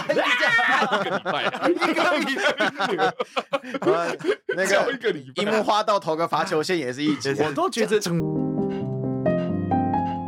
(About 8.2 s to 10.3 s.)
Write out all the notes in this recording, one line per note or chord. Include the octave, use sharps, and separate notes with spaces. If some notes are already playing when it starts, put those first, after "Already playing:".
Already playing: D#3 G3
C4
G3
C3
C4
F3 D#5
G2
C4 G5
F3 G#5